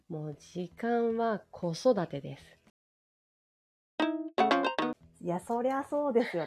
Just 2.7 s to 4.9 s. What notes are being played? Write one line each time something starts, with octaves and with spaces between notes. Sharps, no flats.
D#4 E4
C#3 A3 F#5
F3 C4 C#4
C5 A#5
D#3 B3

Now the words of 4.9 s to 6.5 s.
いや、そりゃそうですよ。